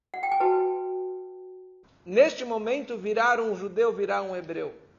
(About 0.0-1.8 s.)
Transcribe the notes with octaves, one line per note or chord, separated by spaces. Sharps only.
F#5
G5
G#5
F#4 B4 A5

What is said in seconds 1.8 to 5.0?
neste momento, virar um judeu, virar um hebreu.